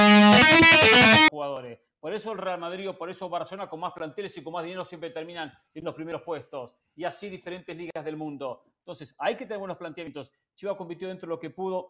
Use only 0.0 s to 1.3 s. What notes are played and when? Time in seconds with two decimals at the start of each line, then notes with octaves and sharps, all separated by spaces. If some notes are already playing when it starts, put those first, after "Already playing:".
Already playing: G#3
0.32 B3
0.42 D#4
0.52 E4
0.62 E4
0.72 D#4
0.82 A3
0.93 B3
1.02 A3
1.13 D#4